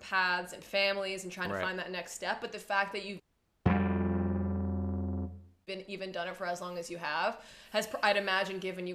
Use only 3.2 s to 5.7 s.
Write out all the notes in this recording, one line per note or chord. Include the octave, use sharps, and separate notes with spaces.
F2 G3